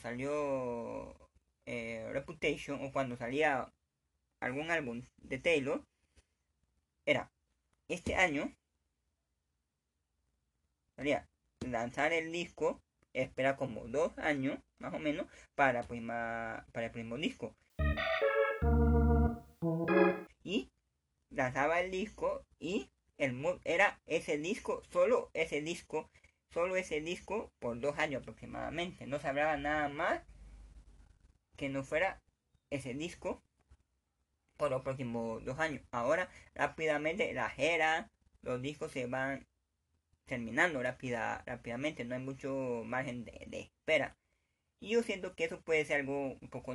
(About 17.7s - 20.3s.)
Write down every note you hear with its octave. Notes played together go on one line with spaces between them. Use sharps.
D2 D#5
D#5 E5 F#5 D6
A4 C#5
D2 A#3
E3
F#3 E4 F4 G#4 G#5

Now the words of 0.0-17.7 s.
salió eh, Reputation o cuando salía algún álbum de Taylor, era este año, salía lanzar el disco, espera como dos años más o menos para, prima, para el primer disco